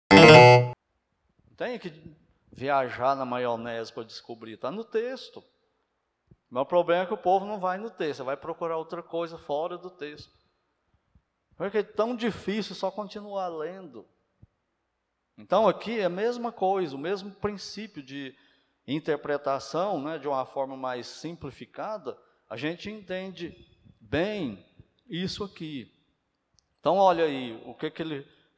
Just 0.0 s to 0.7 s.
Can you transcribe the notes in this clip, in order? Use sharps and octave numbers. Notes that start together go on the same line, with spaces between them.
G2
E3
A#2
D#3
B2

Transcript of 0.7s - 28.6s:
Não tem que viajar na maionese para descobrir, está no texto. Mas o problema é que o povo não vai no texto, vai procurar outra coisa fora do texto. Porque é tão difícil só continuar lendo. Então aqui é a mesma coisa, o mesmo princípio de interpretação, né, de uma forma mais simplificada, a gente entende bem isso aqui. Então olha aí, o que, que, ele, o